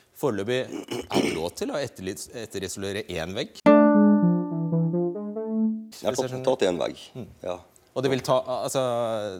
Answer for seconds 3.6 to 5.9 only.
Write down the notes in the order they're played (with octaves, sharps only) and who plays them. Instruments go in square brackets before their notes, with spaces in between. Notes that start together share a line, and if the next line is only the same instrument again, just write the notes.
[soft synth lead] A3 [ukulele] D4
[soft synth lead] G#3
F3
E3
E3
F3
G#3
A3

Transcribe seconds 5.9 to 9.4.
Jeg har tatt én vegg, mm. ja. Og det vil ta, altså,